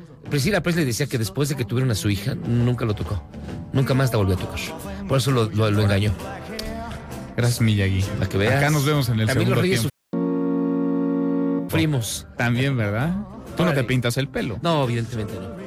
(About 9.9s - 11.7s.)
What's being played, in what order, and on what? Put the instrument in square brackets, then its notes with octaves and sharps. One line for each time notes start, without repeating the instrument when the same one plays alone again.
[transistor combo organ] F3 A#3 C#4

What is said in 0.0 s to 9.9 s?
Priscilla Presley decía que después de que tuvieron a su hija, nunca lo tocó. Nunca más la volvió a tocar. Por eso lo, lo- lo engañó. Gracias, Miyagi. Para que veas. Acá nos vemos en el También segundo los reyes tiempo.